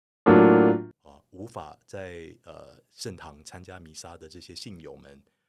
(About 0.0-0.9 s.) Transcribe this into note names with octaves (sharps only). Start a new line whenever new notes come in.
A2 F#3 A#3 D4 F4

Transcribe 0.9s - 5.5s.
啊，无法在呃圣堂参加弥撒的这些信友们，